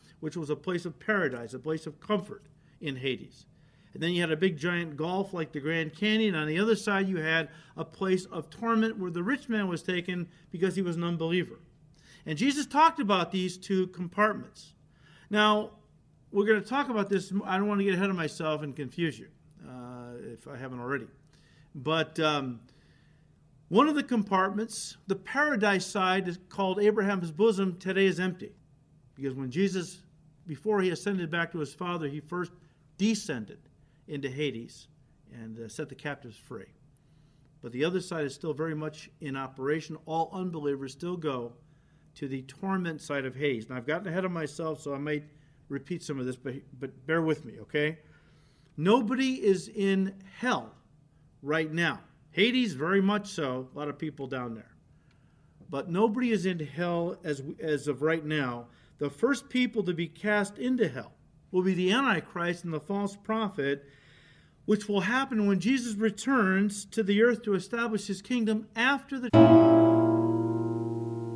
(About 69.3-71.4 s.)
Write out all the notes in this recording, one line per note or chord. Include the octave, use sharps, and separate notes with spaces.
A#2 G3 C#4 E4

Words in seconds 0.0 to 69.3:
which was a place of paradise, a place of comfort in Hades. And then you had a big giant gulf like the Grand Canyon. On the other side, you had a place of torment where the rich man was taken because he was an unbeliever. And Jesus talked about these two compartments. Now, we're going to talk about this. I don't want to get ahead of myself and confuse you uh, if I haven't already. But um, one of the compartments, the paradise side, is called Abraham's bosom, today is empty. Because when Jesus, before he ascended back to his Father, he first descended into Hades and uh, set the captives free. But the other side is still very much in operation. All unbelievers still go to the torment side of Hades. Now, I've gotten ahead of myself, so I might repeat some of this, but, but bear with me, okay? Nobody is in hell right now. Hades, very much so. A lot of people down there. But nobody is in hell as, as of right now. The first people to be cast into hell will be the Antichrist and the false prophet, which will happen when Jesus returns to the earth to establish his kingdom after the